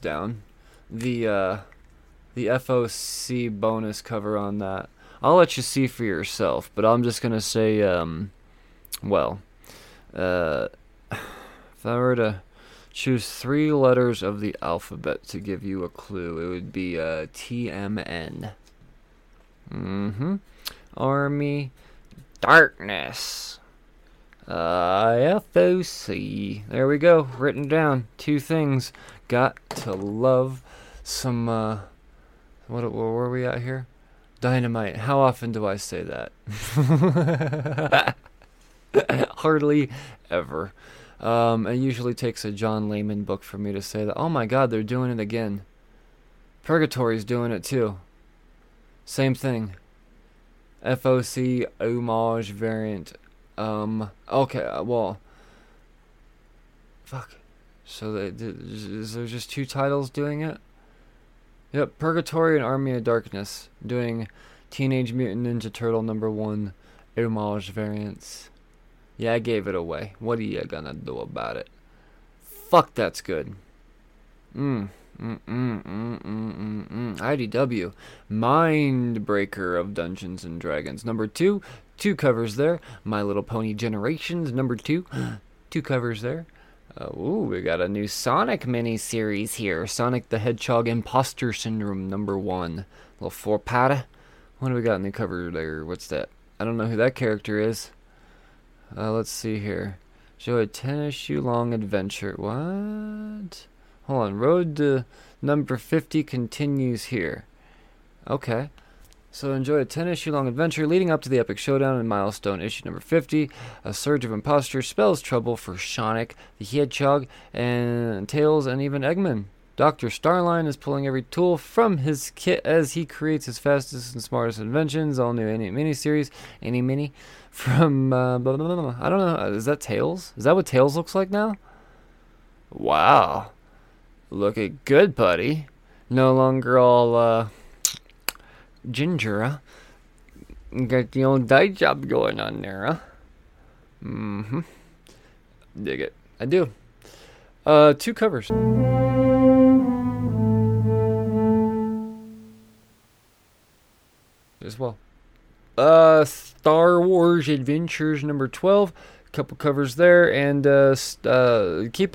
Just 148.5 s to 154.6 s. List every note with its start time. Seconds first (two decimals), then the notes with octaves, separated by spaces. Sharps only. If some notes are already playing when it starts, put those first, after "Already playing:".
Already playing: B1 B2 A3
148.80 C4
149.80 A1 A2 B3
150.31 A3
150.80 A3
151.30 A3